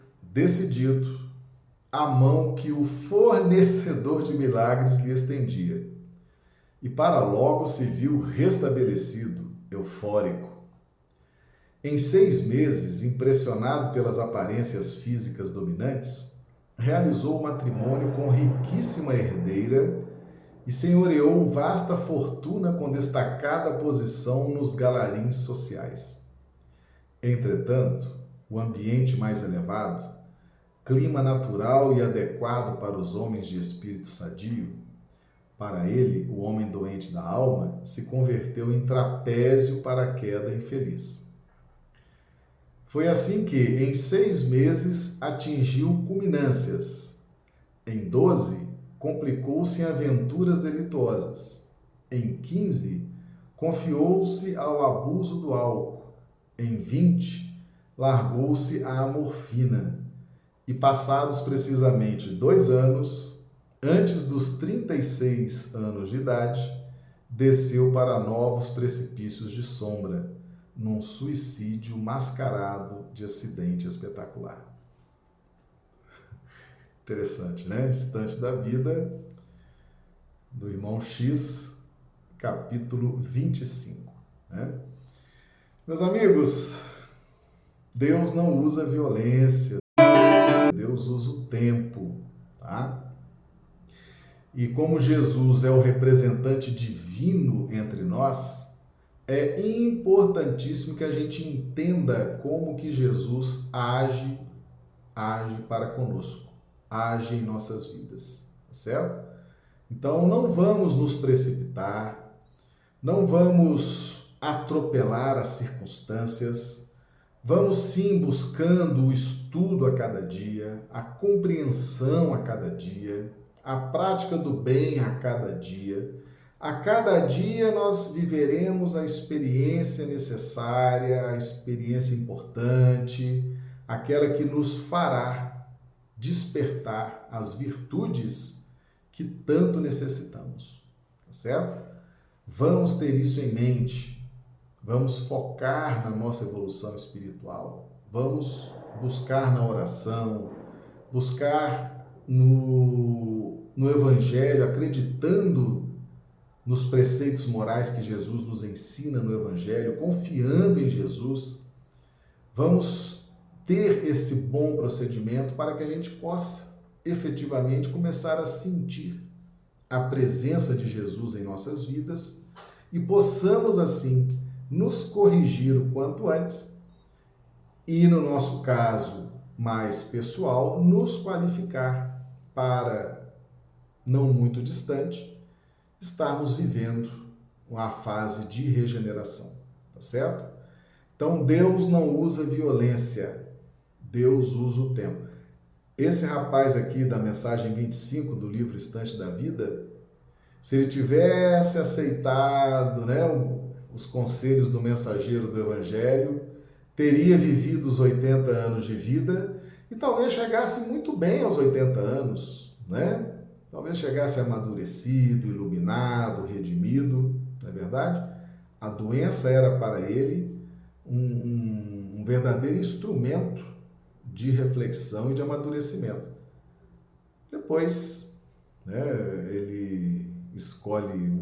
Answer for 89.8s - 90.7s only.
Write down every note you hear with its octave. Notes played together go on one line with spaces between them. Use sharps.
D3 E4
G3
G3
D3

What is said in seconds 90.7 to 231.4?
Deus usa o tempo, tá? E como Jesus é o representante divino entre nós, é importantíssimo que a gente entenda como que Jesus age, age para conosco, age em nossas vidas, tá certo? Então não vamos nos precipitar, não vamos atropelar as circunstâncias, vamos sim buscando o estudo a cada dia, a compreensão a cada dia, a prática do bem a cada dia a cada dia nós viveremos a experiência necessária, a experiência importante, aquela que nos fará despertar as virtudes que tanto necessitamos. Tá certo? Vamos ter isso em mente. Vamos focar na nossa evolução espiritual. Vamos buscar na oração, buscar no, no Evangelho, acreditando nos preceitos morais que Jesus nos ensina no Evangelho, confiando em Jesus, vamos ter esse bom procedimento para que a gente possa efetivamente começar a sentir a presença de Jesus em nossas vidas e possamos assim nos corrigir o quanto antes e, no nosso caso mais pessoal, nos qualificar para, não muito distante, estarmos vivendo uma fase de regeneração, tá certo? Então Deus não usa violência, Deus usa o tempo. Esse rapaz aqui da mensagem 25 do livro Estante da Vida, se ele tivesse aceitado né, os conselhos do mensageiro do Evangelho, teria vivido os 80 anos de vida e talvez chegasse muito bem aos 80 anos, né? Talvez chegasse amadurecido, iluminado, redimido, não é verdade? A doença era para ele um, um, um verdadeiro instrumento de reflexão e de amadurecimento. Depois, né, ele escolhe o